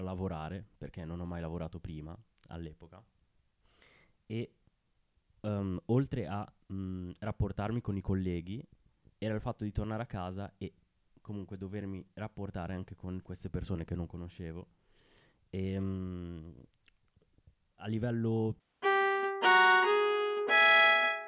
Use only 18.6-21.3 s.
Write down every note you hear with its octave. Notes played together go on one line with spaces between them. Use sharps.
G4
F#4 A#5
G#4
E5 G#5